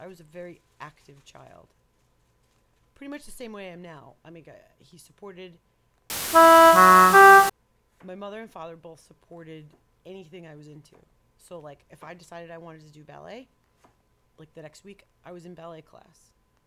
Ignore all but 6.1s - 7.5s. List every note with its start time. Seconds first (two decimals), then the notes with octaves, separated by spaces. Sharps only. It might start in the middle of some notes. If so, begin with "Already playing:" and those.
6.35 E4
6.75 F#3
7.13 G4